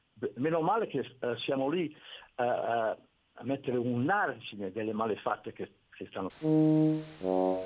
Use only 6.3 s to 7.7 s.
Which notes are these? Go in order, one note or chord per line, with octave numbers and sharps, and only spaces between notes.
D#3
F#2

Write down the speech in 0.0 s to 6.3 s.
Meno male che siamo lì eh, a mettere un argine delle malefatte che, che stanno